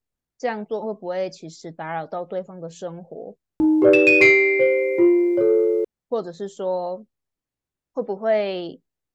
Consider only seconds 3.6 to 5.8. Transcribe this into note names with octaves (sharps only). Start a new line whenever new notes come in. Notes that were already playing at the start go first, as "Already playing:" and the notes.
Already playing: D#4
G4 B4 D5
E7
D#7
G4 C7 D7
C5
F4
A4 C#5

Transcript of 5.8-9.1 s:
或者是说会不会？